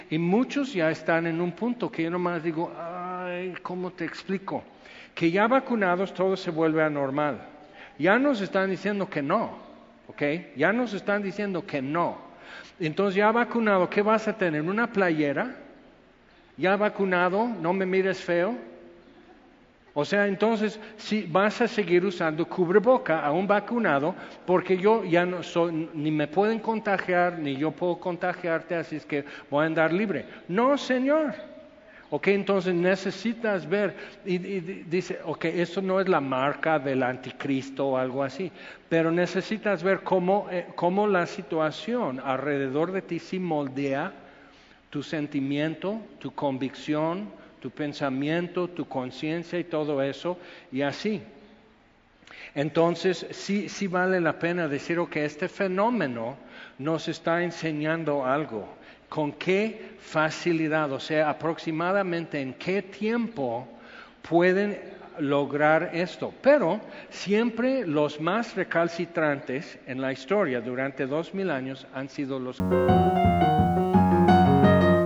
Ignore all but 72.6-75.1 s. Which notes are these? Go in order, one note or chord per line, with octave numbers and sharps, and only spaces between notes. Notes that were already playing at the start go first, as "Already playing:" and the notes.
Already playing: F#2
F#3 C5
F2 F#5
F#3
F5
F2
D#3 F#5
F2
F#3
F#2 G#5
F3 G#5
F#2 F#5
C#3 F#5
F#2 D#5
F3 D#5